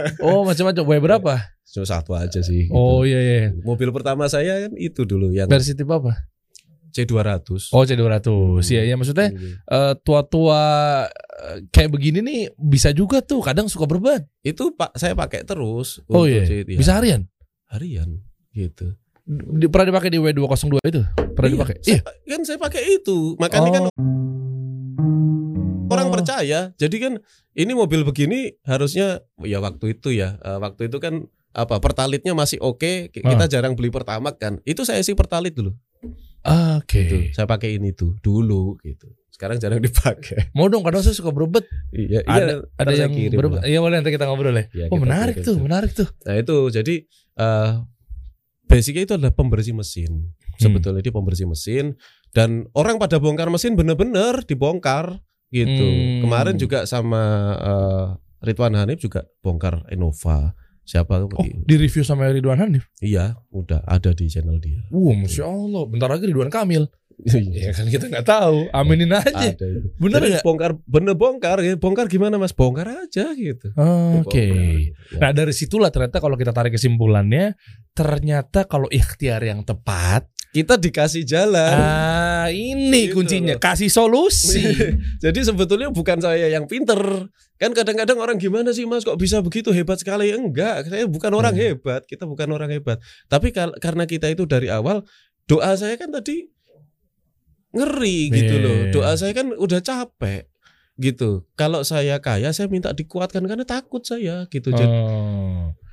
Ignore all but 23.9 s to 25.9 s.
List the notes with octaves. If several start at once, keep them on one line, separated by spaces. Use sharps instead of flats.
C3
D#3
F#2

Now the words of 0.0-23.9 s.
Oh macam-macam. W berapa? Cuma satu aja sih. gitu. Oh iya iya. Mobil pertama saya kan itu dulu yang Mercy tipe apa? C200. Oh C200. Iya ya maksudnya eh, tua-tua eh, kayak begini nih bisa juga tuh kadang suka berbat. itu pak saya pakai terus Oh untuk iya. CT, ya. Bisa harian. harian gitu Di, pernah dipakai di W202 itu? Pernah Iya, dipakai? saya- Iya. kan saya pakai itu makanya kan Oh.